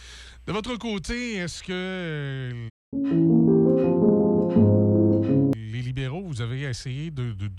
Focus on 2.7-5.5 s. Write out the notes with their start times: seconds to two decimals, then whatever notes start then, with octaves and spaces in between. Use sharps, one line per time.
2.93 C#4
3.11 E3
3.29 A#3
3.47 G4
3.65 C4
3.83 F3
4.01 G#3
4.20 F3
4.38 C4
4.56 G#2
4.74 F3
4.92 E4
5.10 C4
5.28 C#3